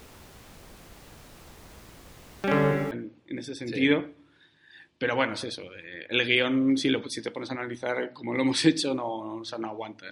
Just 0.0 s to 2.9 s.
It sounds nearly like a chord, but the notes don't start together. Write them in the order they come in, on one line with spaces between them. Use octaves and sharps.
G3 C#4 D3